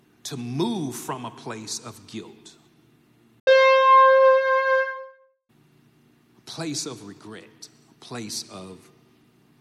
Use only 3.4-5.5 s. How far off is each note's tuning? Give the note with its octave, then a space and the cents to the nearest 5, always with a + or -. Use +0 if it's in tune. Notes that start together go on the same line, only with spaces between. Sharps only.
C5 +20